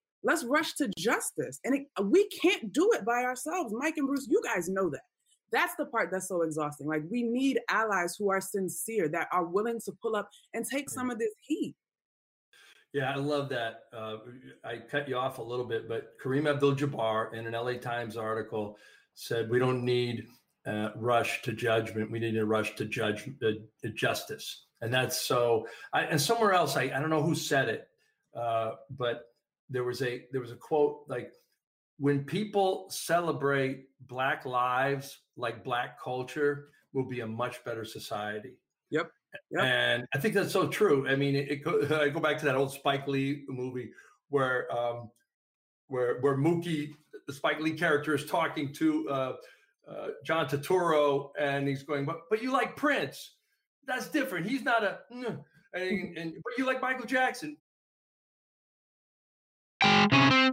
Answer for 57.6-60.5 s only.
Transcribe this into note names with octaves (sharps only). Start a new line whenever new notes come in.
G#3 G5
C3 C#4
C4